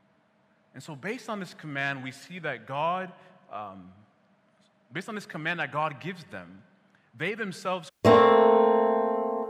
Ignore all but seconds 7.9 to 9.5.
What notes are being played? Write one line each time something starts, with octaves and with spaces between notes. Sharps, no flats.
A3 A#3 C4